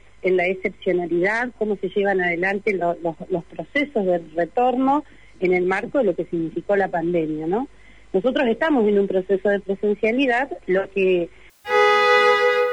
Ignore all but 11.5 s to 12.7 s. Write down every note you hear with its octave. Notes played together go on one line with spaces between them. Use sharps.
G#4 B4